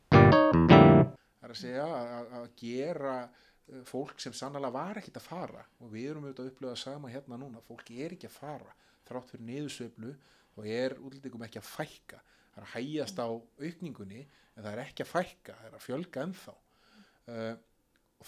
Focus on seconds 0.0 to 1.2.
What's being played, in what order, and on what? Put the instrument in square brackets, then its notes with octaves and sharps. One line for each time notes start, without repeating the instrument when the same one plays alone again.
[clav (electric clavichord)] G1 G2 A#2 G3 D5
D#4 C#5
E2
F2 A2 D3 G3 A#3 E5